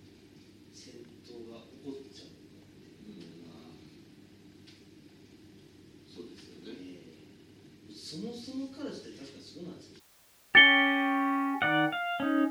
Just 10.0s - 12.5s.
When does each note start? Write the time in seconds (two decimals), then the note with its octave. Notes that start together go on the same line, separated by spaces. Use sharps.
10.55 C#4 G4 A6 C#7 G7
11.62 D#3 D5 F#5
11.92 F5
12.20 C#4 D#4